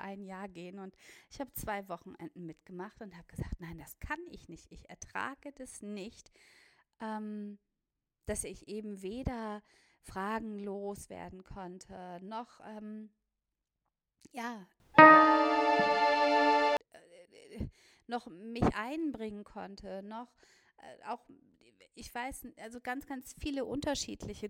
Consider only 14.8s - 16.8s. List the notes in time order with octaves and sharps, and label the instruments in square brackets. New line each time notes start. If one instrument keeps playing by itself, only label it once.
[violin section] D4 A4 D5 F5 A5 [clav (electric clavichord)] D#4